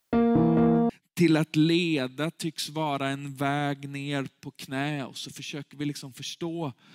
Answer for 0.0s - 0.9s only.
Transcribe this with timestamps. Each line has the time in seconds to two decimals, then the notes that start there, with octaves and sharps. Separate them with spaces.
0.13 A#3
0.35 E3
0.57 A#3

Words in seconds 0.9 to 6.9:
till att leda tycks vara en väg ner på knä och så försöker vi liksom förstå